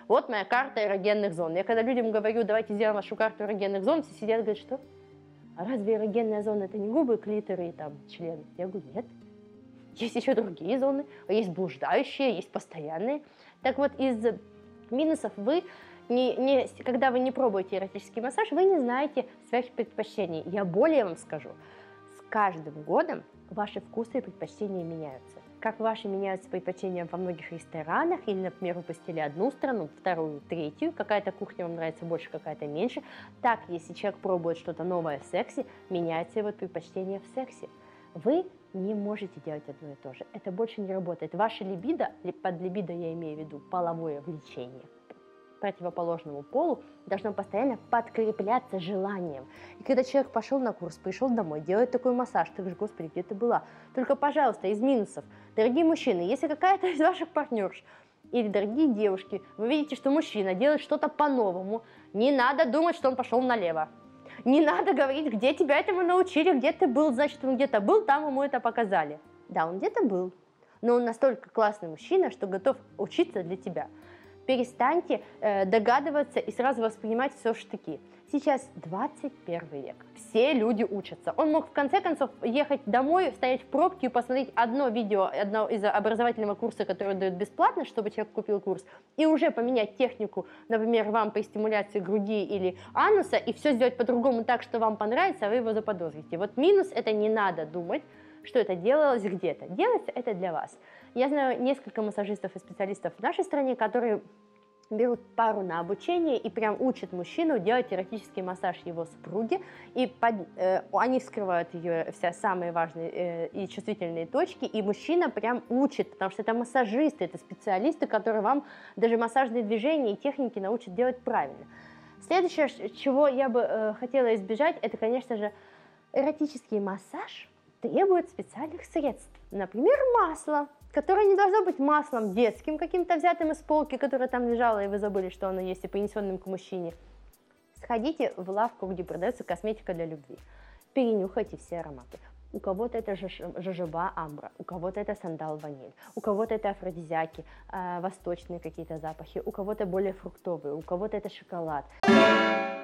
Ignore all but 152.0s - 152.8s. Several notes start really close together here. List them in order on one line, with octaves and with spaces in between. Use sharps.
G4 G3 C#4 E4 A3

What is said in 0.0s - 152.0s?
вот моя карта эрогенных зон. Я когда людям говорю, давайте сделаем вашу карту эрогенных зон, все сидят и говорят, что? А разве эрогенная зона это не губы, клиторы и там члены? Я говорю, нет. Есть еще другие зоны, есть блуждающие, есть постоянные. Так вот, из минусов вы не, не, когда вы не пробуете эротический массаж, вы не знаете своих предпочтений. Я более вам скажу, с каждым годом ваши вкусы и предпочтения меняются. Как ваши меняются предпочтения во многих ресторанах, или, например, вы посетили одну страну, вторую, третью, какая-то кухня вам нравится больше, какая-то меньше, так, если человек пробует что-то новое в сексе, меняется его предпочтение в сексе. Вы не можете делать одно и то же. Это больше не работает. Ваша либидо, под либидо я имею в виду половое влечение– противоположному полу должно постоянно подкрепляться желанием. И когда человек пошел на курс, пришел домой, делает такой массаж, ты говоришь, господи, где ты была? Только, пожалуйста, из минусов. Дорогие мужчины, если какая-то из ваших партнерш или дорогие девушки, вы видите, что мужчина делает что-то по-новому, не надо думать, что он пошел налево. Не надо говорить, где тебя этому научили, где ты был, значит, он где-то был, там ему это показали. Да, он где-то был, но он настолько классный мужчина, что готов учиться для тебя перестаньте э, догадываться и сразу воспринимать все в штыки. Сейчас 21 век, все люди учатся. Он мог в конце концов ехать домой, стоять в пробке и посмотреть одно видео одно из образовательного курса, который дают бесплатно, чтобы человек купил курс, и уже поменять технику, например, вам по стимуляции груди или ануса, и все сделать по-другому так, что вам понравится, а вы его заподозрите. Вот минус это не надо думать, что это делалось где-то. Делается это для вас. Я знаю несколько массажистов и специалистов в нашей стране, которые берут пару на обучение и прям учат мужчину делать эротический массаж его супруги, и под, э, они вскрывают ее все самые важные э, и чувствительные точки, и мужчина прям учит, потому что это массажисты, это специалисты, которые вам даже массажные движения и техники научат делать правильно. Следующее, чего я бы э, хотела избежать, это, конечно же, эротический массаж требует специальных средств, например, масло которое не должно быть маслом детским, каким-то взятым из полки, которое там лежало, и вы забыли, что оно есть, и принесенным к мужчине. Сходите в лавку, где продается косметика для любви. Перенюхайте все ароматы. У кого-то это жожоба амбра, у кого-то это сандал ваниль, у кого-то это афродизиаки, э, восточные какие-то запахи, у кого-то более фруктовые, у кого-то это шоколад.